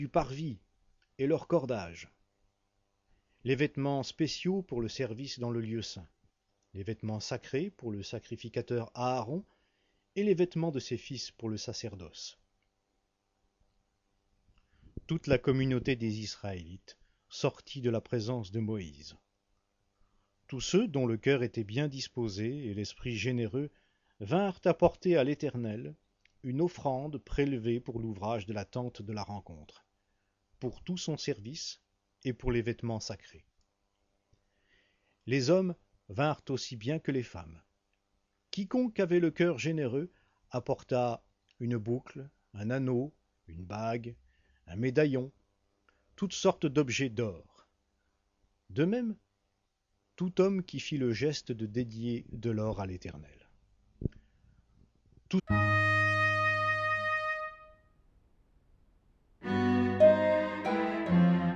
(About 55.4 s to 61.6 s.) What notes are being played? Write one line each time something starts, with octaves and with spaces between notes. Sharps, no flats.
G#2 D#5
G2 B3 F#4
G3 D#4 C5 D#5
G#3 A3 E4 A#4 B4 G5
F2 F3 C4 C#5